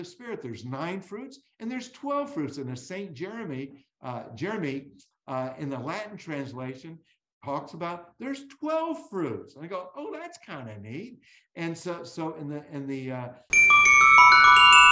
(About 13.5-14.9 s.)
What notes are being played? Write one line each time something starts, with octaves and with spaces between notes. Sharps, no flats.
D7
D6
C#7
E6
B5
F#6
D6
F7
E7